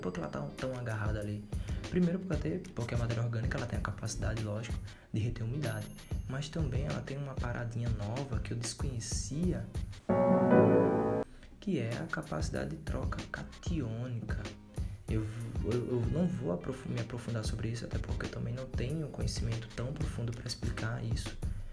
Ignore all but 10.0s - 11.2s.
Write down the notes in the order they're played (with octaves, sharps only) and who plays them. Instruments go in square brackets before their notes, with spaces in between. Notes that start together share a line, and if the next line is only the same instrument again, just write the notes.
[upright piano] B1 C#5
B2 F#3
A1 B4
A4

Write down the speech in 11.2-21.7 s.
que é a capacidade de troca catiônica. Eu, eu, eu não vou me aprofundar sobre isso, até porque eu também não tenho conhecimento tão profundo para explicar isso.